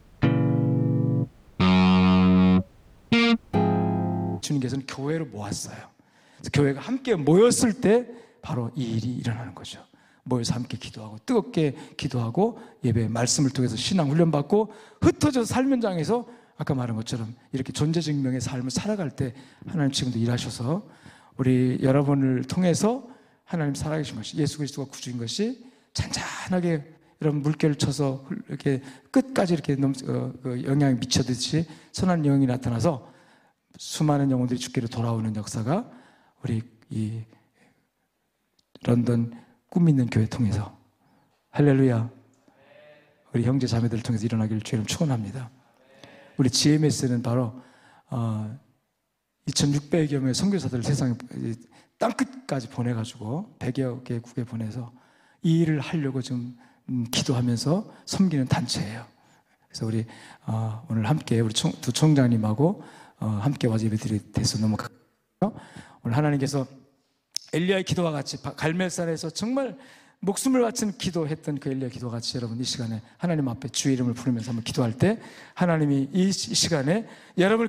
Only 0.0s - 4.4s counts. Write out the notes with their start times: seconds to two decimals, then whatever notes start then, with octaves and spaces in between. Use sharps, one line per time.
0.23 A#2 C#3 E3
1.60 F#2
3.13 A#3
3.53 G#2 F3 C4 E4 G#4 G5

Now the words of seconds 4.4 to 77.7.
주님께서는 교회로 모았어요. 교회가 함께 모였을 때 바로 이 일이 일어나는 거죠. 모여서 함께 기도하고 뜨겁게 기도하고 예배 말씀을 통해서 신앙 훈련 받고 흩어져 삶 현장에서 아까 말한 것처럼 이렇게 존재 증명의 삶을 살아갈 때 하나님 지금도 일하셔서 우리 여러분을 통해서 하나님 살아계신 것이 예수 그리스도가 구주인 것이 잔잔하게 이런 물결을 쳐서 이렇게 끝까지 이렇게 넘, 어, 그 영향이 미쳐듯이 선한 영이 나타나서 수많은 영혼들이 죽기로 돌아오는 역사가 우리 이 런던 꿈 있는 교회 통해서 할렐루야 우리 형제 자매들을 통해서 일어나기를 주님 축원합니다. 우리 GMS는 바로 어, 2,600여 명의 선교사들을 세상에 땅 끝까지 보내가지고 100여 개국에 보내서 이 일을 하려고 지금 음, 기도하면서 섬기는 단체예요. 그래서 우리 어, 오늘 함께 우리 총, 두 총장님하고 어, 함께 와서 예배드리 돼서 너무 감사해요. 오늘 하나님께서 엘리야의 기도와 같이 갈멜산에서 정말 목숨을 바친 기도했던 그 엘리야 기도와 같이 여러분 이 시간에 하나님 앞에 주의 이름을 부르면서 한번 기도할 때 하나님이 이 시간에 여러분